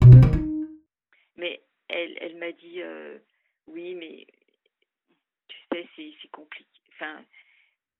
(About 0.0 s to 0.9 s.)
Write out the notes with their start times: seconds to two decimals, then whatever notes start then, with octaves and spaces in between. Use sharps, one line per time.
0.02 B2
0.12 C4
0.22 D#3
0.33 D#4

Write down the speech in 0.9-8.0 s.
Mais elle, elle m'a dit, euh, oui, mais tu sais, c'est compliqué.